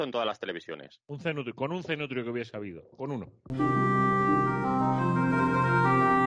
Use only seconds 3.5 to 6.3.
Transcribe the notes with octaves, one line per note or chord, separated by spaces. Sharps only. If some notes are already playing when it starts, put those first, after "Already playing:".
Already playing: C3
D#3 G4
G3
C3
C3
D#3
G3 A#4
C3 C4
C3 D#4
F3 C5
C4 A#4
C5
C3 A#4
C5
C3 A#4
C5
F3 A#4
C4 G4
C3